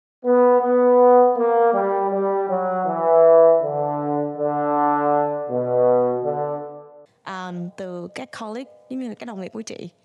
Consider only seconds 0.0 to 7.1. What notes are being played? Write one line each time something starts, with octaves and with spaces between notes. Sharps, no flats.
B3
B3
A#3
G3
G3
F#3
E3
D3
D3
B2
D3